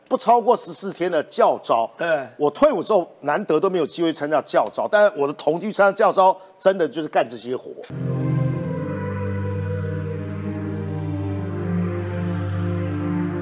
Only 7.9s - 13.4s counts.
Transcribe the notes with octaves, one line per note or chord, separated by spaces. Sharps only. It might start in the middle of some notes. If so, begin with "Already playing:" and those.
Already playing: F2 C3 D#3
C5
G2 D3 B4
G2 D#3 B4
G2 D#3 G#3
G3
G2 D3
F3
G2 D3
G2 D3
F3